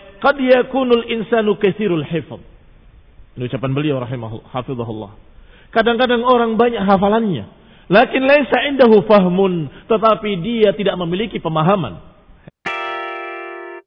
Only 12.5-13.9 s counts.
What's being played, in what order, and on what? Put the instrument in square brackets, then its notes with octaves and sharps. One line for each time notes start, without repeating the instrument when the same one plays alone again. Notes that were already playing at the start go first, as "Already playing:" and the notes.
[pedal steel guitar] F4 G4 A#4 D5 E5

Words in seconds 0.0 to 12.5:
qad yakunul insanu katsirul hifz. Ini ucapan beliau rahimahullah hafizahullah. Kadang-kadang orang banyak hafalannya, Lakin laisa indahu fahmun, tetapi dia tidak memiliki pemahaman.